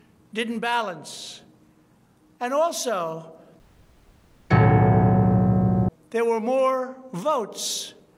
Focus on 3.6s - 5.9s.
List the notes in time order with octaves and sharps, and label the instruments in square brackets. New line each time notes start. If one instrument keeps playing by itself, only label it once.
[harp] D#1 B1 A2 F#3 C#7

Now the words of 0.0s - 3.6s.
didn't balance. And also,